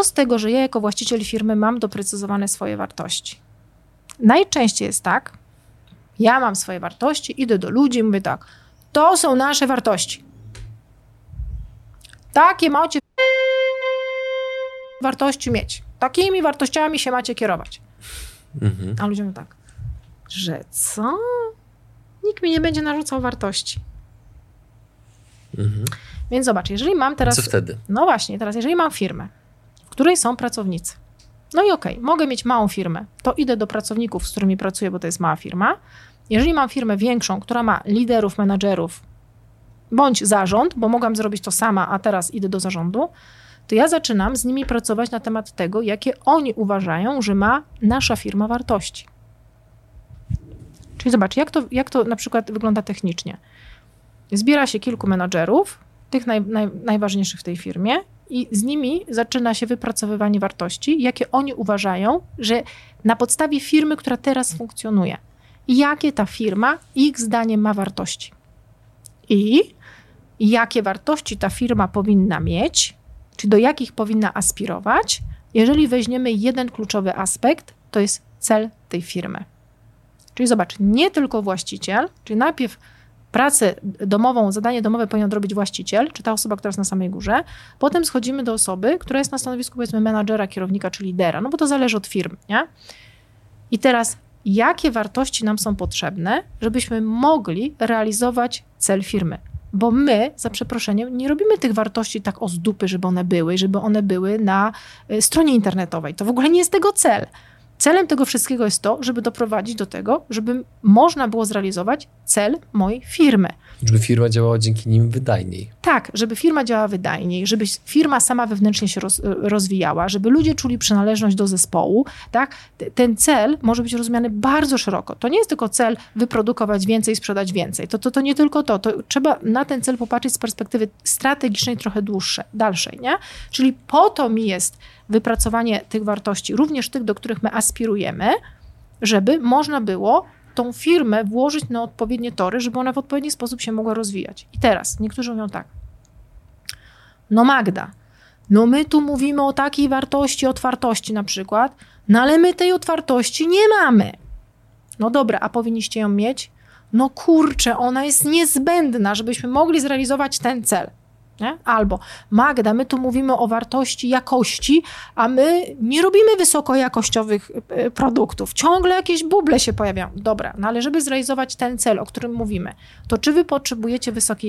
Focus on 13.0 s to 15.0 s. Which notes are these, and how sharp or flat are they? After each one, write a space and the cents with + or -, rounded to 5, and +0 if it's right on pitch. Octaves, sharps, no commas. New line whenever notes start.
C5 +5
C5 +0